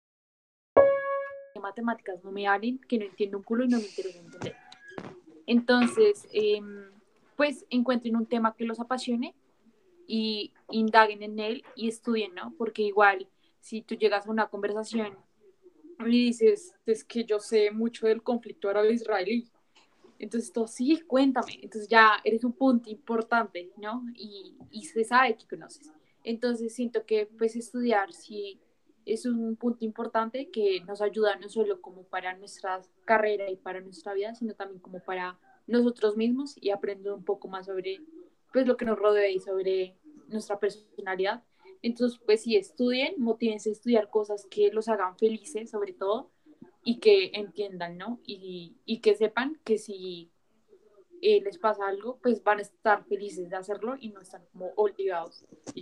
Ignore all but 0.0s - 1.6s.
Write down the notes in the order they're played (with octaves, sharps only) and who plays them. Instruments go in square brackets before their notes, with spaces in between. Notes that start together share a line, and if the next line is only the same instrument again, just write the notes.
[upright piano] C#5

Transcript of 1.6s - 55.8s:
en matemáticas no me hablen, que no entiendo un culo y no me interesa entender. Entonces, em, pues encuentren un tema que los apasione y indaguen en él y estudien, ¿no? Porque igual, si tú llegas a una conversación y dices, es que yo sé mucho del conflicto árabe-israelí, entonces tú, sí, cuéntame, entonces ya eres un punto importante, ¿no? Y, y se sabe que conoces. Entonces siento que pues estudiar sí es un punto importante que nos ayuda no solo como para nuestra carrera y para nuestra vida, sino también como para nosotros mismos y aprender un poco más sobre pues lo que nos rodea y sobre nuestra personalidad. Entonces, pues sí, estudien, motívense a estudiar cosas que los hagan felices, sobre todo, y que entiendan, ¿no? Y, y que sepan que si eh, les pasa algo, pues van a estar felices de hacerlo y no están como obligados. Y